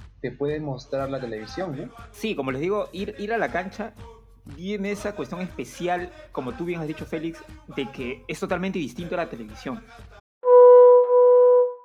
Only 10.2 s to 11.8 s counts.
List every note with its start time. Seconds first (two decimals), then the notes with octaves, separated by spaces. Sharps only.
10.46 B4
11.07 B4